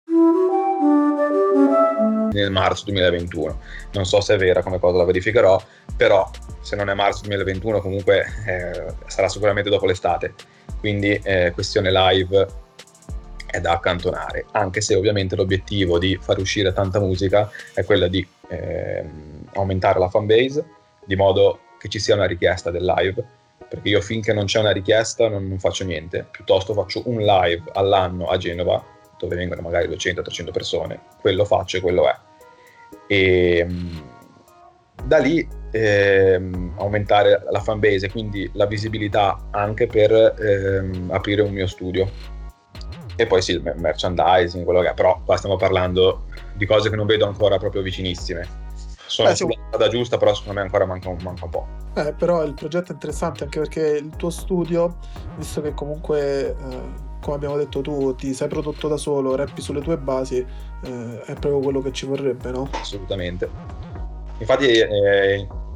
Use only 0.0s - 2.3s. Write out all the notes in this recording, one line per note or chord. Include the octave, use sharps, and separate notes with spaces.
E4
F#4
G5
D4
D5
G4
C#4
E5
A3